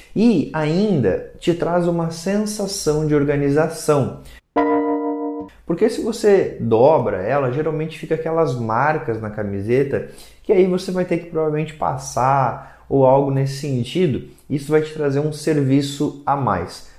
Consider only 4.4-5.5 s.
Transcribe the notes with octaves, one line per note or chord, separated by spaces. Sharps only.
D4 A#4 D#5 F5 A#5 B5